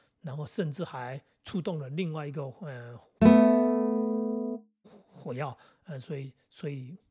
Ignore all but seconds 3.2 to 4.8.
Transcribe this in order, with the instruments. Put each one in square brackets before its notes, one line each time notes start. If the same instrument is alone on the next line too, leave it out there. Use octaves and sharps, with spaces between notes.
[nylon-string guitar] A3 B3